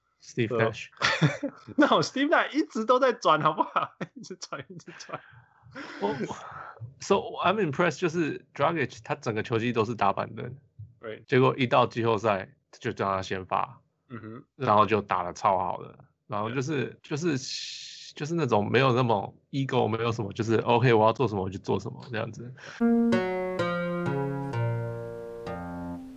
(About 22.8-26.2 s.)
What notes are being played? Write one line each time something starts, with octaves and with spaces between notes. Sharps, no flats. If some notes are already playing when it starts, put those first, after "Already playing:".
Already playing: A#3
F#3
F3
C#3
A#2
F2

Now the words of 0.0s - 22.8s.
Steve Nash，那我 Steve Nash 一直都在转，好不好？一直转，一直转。我，So I'm impressed，就是 Dragic 他整个球季都是打板凳，对，结果一到季后赛就让他先发，嗯哼，然后就打的超好的，然后就是就是 就是那种没有那么 ego，没有什么，就是 OK，我要做什么我就做什么这样子。